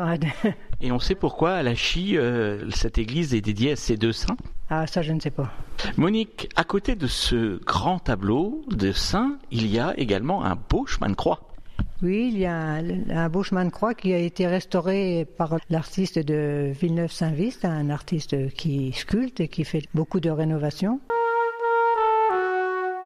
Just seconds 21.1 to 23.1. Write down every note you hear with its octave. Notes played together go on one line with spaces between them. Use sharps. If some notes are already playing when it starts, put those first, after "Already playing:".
Already playing: A#4
A#4
A4
F#4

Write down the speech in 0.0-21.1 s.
hein. Et on sait pourquoi à la Chie, euh, cette église est dédiée à ces deux saints? Ah ça je ne sais pas. Monique, à côté de ce grand tableau de saints, il y a également un beau chemin de croix. Oui, il y a un, beau chemin de croix qui a été restauré par l'artiste de Villeneuve-Saint-Vist, un artiste qui sculpte et qui fait beaucoup de rénovations.